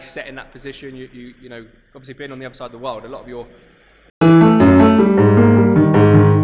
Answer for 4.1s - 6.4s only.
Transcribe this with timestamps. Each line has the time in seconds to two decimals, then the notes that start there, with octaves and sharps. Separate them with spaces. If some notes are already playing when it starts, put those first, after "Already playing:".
4.21 E3
4.41 A3
4.60 F#2
4.79 A3
4.98 G3
5.17 G#2
5.37 A#3
5.57 G3
5.76 D#3
5.94 G#2
6.14 D#3